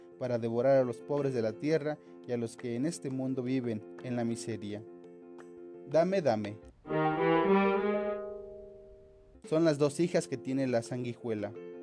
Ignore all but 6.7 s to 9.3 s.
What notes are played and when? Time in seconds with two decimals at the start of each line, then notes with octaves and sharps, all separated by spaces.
6.89 D#3 G4
7.05 G5
7.19 E3 G4
7.35 A#4
7.49 G3 G4
7.65 A#4
7.80 G#3 G4
7.94 D#5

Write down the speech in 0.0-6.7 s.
para devorar a los pobres de la tierra y a los que en este mundo viven en la miseria. Dame, dame.